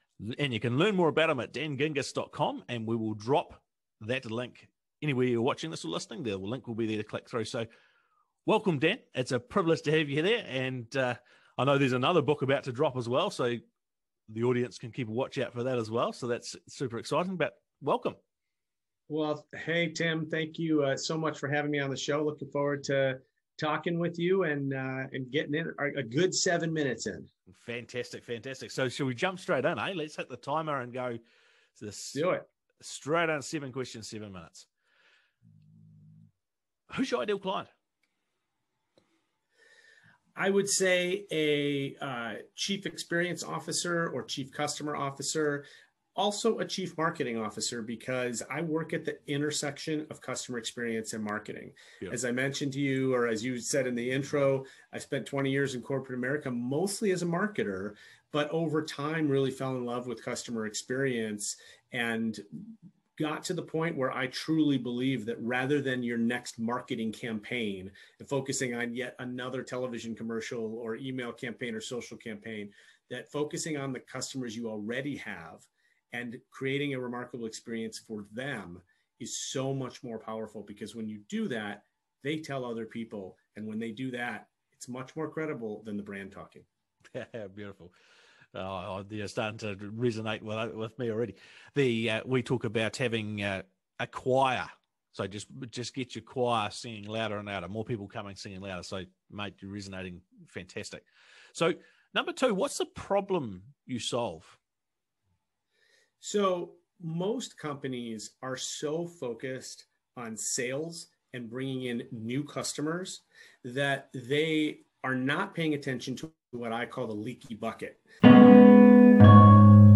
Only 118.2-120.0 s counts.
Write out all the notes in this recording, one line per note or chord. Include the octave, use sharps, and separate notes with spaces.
G#3 B3 C#4
G#2 C#5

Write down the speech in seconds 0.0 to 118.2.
And you can learn more about him at dangingiss.com and we will drop that link anywhere you're watching this or listening. The link will be there to click through. So, welcome, Dan. It's a privilege to have you there. And uh, I know there's another book about to drop as well. So, the audience can keep a watch out for that as well. So that's super exciting. But welcome. Well, hey Tim, thank you uh, so much for having me on the show. Looking forward to talking with you and uh, and getting in a good seven minutes in. Fantastic, fantastic. So should we jump straight in? Eh? Let's hit the timer and go. This do it straight on. Seven questions, seven minutes. Who's your ideal client? I would say a uh, chief experience officer or chief customer officer, also a chief marketing officer, because I work at the intersection of customer experience and marketing. Yeah. As I mentioned to you, or as you said in the intro, I spent 20 years in corporate America, mostly as a marketer, but over time really fell in love with customer experience and got to the point where I truly believe that rather than your next marketing campaign and focusing on yet another television commercial or email campaign or social campaign, that focusing on the customers you already have and creating a remarkable experience for them is so much more powerful because when you do that, they tell other people. And when they do that, it's much more credible than the brand talking. Beautiful uh, they're starting to resonate with with me already. The uh, we talk about having uh, a choir, so just just get your choir singing louder and louder. More people coming singing louder. So, mate, you're resonating fantastic. So, number two, what's the problem you solve? So, most companies are so focused on sales and bringing in new customers that they are not paying attention to what I call the leaky bucket.